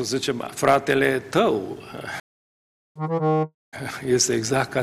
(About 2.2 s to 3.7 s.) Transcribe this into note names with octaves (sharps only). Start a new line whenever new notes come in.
D#3
E3
D#3